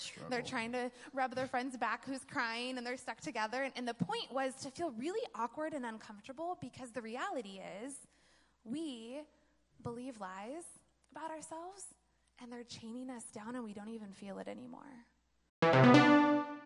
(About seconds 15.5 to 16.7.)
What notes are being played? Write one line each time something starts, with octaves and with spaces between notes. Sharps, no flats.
E3
C3
B3
D4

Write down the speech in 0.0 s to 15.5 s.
they're trying to rub their friend's back who's crying and they're stuck together. And, and the point was to feel really awkward and uncomfortable because the reality is we believe lies about ourselves and they're chaining us down and we don't even feel it anymore.